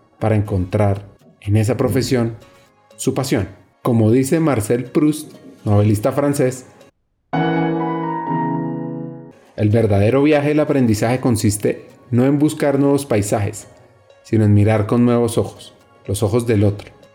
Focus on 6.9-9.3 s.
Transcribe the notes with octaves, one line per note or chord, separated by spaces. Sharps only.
E3 A#3 C#4 F#5
G#5
B5
A#5
C#3 E3 B3 A#5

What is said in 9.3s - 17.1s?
el verdadero viaje del aprendizaje consiste no en buscar nuevos paisajes, sino en mirar con nuevos ojos, los ojos del otro.